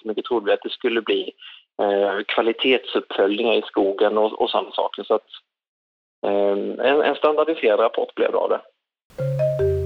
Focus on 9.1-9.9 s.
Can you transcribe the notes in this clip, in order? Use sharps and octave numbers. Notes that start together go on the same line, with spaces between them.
C#3 C5
D#5
F2 G4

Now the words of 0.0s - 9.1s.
Hur mycket trodde vi att det skulle bli? Eh, kvalitetsuppföljningar i skogen och, och sådana saker. Så att, eh, en, en standardiserad rapport blev det av det.